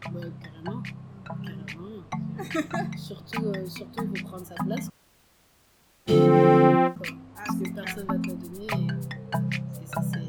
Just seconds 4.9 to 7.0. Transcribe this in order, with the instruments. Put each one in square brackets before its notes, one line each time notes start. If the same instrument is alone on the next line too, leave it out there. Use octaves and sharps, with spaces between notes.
[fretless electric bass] D3 F#3 A3 [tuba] F3 [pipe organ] C4 [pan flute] A4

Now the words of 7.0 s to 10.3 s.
Quoi. Ah, Parce que personne va te la donner. Et, et ça,